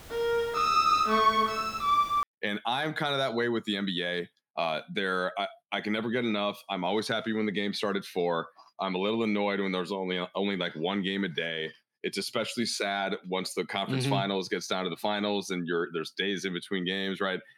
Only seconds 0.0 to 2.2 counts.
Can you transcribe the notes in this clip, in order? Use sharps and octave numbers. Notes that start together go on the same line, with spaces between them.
A#4
D#6 E6
A3 C#6
E6
D6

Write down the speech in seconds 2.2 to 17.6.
And I'm kind of that way with the NBA. Uh, there, I, I can never get enough. I'm always happy when the game started four. I'm a little annoyed when there's only only like one game a day. It's especially sad once the conference mm-hmm. finals gets down to the finals and you're there's days in between games, right?